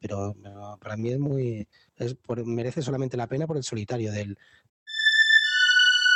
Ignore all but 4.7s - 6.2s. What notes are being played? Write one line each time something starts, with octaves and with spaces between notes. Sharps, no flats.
A6
F#6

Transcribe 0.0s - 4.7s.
pero, para mí es muy, es merece solamente la pena por el solitario del,